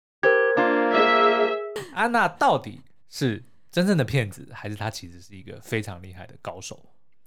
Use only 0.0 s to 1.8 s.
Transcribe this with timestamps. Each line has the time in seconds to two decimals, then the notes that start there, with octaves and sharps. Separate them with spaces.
0.23 G4 A#4 C5 G#6
0.57 A#3 D4 F4
0.94 G#4 E5